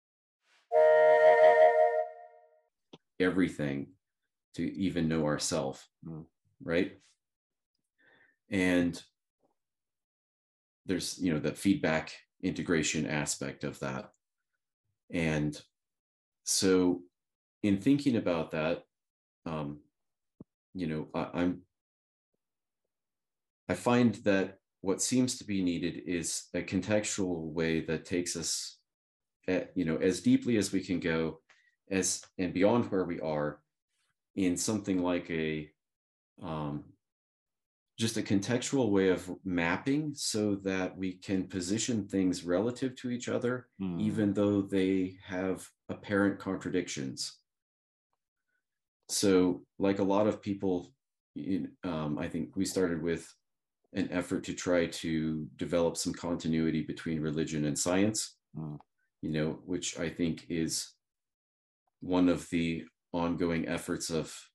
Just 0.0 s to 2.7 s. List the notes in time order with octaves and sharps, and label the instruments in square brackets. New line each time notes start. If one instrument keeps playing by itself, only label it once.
[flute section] A#4 D#5 F5